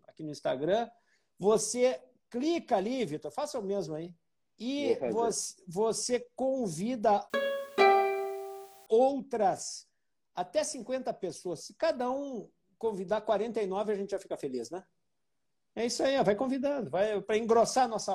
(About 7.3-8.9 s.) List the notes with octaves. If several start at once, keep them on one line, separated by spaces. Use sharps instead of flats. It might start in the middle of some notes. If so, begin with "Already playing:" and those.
C#5
G4 E5 G5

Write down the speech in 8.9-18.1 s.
outras, até 50 pessoas. Se cada um convidar 49, a gente já fica feliz, né? É isso aí, ó, vai convidando, vai para engrossar a nossa